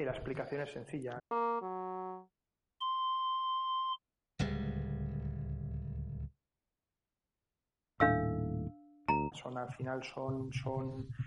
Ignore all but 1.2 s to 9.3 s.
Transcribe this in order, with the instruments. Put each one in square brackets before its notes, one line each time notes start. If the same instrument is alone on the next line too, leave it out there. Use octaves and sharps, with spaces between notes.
[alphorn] A#3
F#3
[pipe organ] C6
[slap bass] D1 C#2 G3 G#3
[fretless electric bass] D#1 A2 A3 [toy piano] D4 F5 E6
[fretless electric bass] D2 [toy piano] A#5